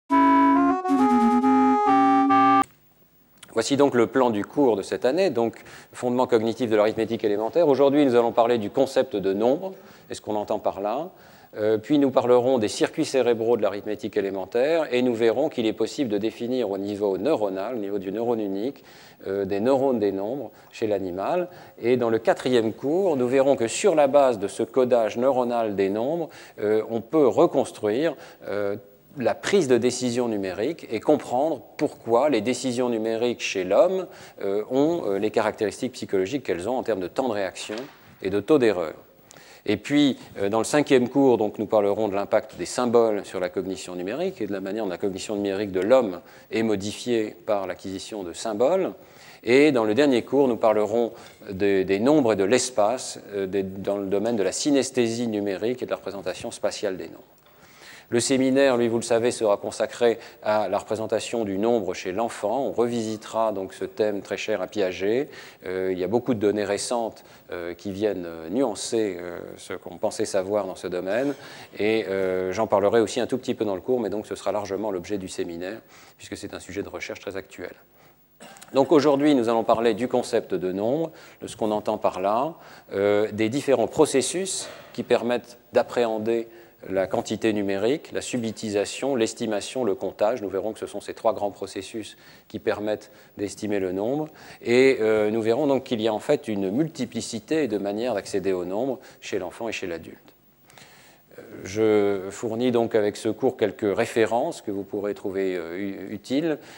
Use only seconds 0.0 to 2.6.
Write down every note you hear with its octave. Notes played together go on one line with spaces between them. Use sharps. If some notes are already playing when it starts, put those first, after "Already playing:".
C#4 E4
F4
F#4
C#4 F#4
C4 G#4
B3
A#3
B3
C4 G#4
C#4 G4
G4